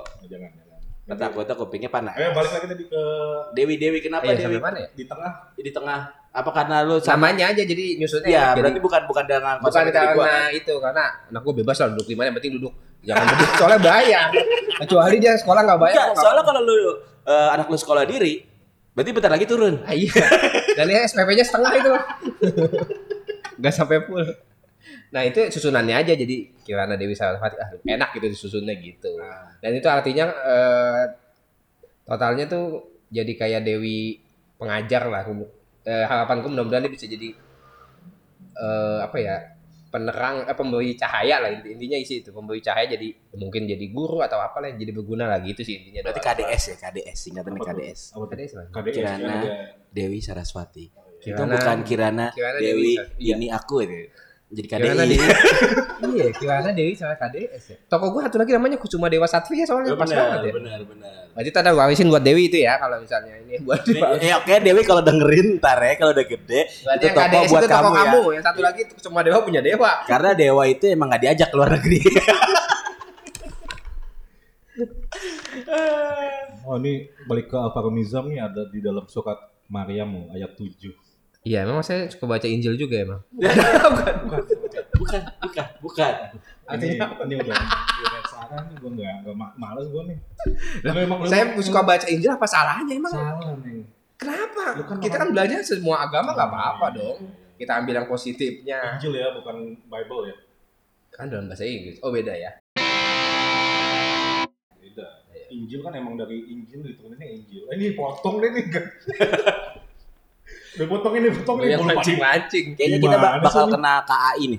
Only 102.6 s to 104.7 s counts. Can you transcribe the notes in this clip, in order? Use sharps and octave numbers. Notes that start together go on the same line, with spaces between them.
C4 E4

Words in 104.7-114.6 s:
Beda. Iya. Injil kan emang dari Injil dituruninnya Injil. Eh, ini potong deh nih. Udah potong ini potong ini lupa nih. mancing-mancing. Kayaknya kita ba- Gimana bakal kena KAI nih.